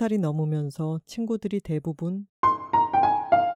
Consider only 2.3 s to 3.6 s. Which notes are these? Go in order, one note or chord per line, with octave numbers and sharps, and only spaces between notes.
C6
A#5
G5
G#5
F5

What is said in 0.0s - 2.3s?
살이 넘으면서 친구들이 대부분